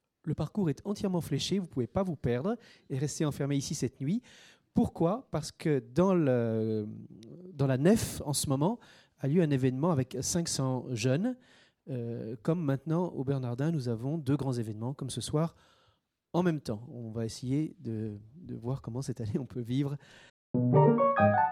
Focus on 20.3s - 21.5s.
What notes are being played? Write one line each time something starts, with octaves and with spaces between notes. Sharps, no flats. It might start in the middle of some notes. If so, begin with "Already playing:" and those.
B2
D3 G4 A4 D5 A#5
A#3 A#4
C#5 C#6
G#2 D#5 G5 D#6 G#6
F#5 A5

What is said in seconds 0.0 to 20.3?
Le parcours est entièrement fléché, vous ne pouvez pas vous perdre et rester enfermé ici cette nuit. Pourquoi? Parce que dans la nef, en ce moment, a lieu un événement avec 500 jeunes. Euh, comme maintenant au Bernardin, nous avons deux grands événements, comme ce soir en même temps. On va essayer de, voir comment cette année on peut vivre